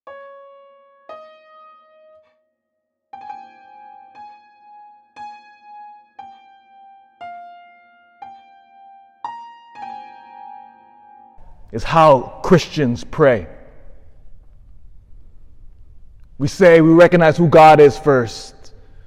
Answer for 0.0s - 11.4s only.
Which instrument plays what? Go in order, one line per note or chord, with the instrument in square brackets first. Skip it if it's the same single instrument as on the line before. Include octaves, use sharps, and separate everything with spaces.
[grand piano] C#5
D#5
G5
G#5
G5
G#5
G#5
G5
F5
G5
A#5
G#5
G5
G#5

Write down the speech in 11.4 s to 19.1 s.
is how Christians pray. We say we recognize who God is first